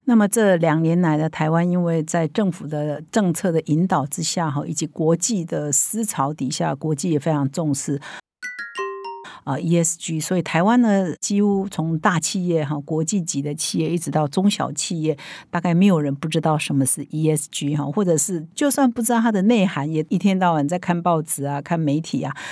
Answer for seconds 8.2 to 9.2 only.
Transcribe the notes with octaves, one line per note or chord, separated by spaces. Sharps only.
F#6 B6
F6 G#6 A#6
G4 C6 A#6 F7
A#5